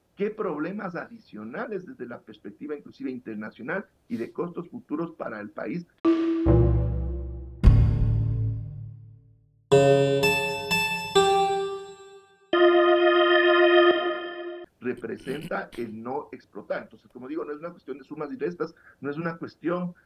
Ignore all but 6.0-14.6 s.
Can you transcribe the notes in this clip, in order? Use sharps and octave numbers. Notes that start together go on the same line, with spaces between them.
E4
C2 A#2 E3
A1 D3
C#3
A5
A5
G4
F4 D#5